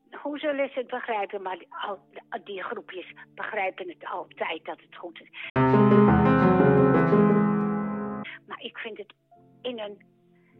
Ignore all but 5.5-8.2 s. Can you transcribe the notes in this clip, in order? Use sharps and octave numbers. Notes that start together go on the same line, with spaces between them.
C3
G#3
G#3
E2
C4
F#3
C#3
C4
E3
G#3
G#3